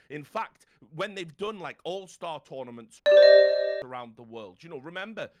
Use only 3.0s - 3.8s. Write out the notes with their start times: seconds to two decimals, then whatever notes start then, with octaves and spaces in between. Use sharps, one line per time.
3.06 D5
3.12 G4
3.17 C5
3.23 D#5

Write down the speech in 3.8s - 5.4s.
around the world, you know, remember